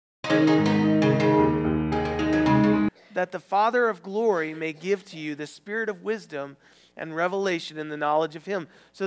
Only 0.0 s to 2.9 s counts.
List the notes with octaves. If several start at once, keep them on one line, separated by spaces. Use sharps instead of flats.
D#4
D#3 G#3 C#4
D#4 G#4
G#2
B3 D#4
D#4
C#3
D#4
C#3
D#2
D#2
D#3 G#4
D#3
G#3 D#4
F#3 B3
C#3 G#3
C#3
G#3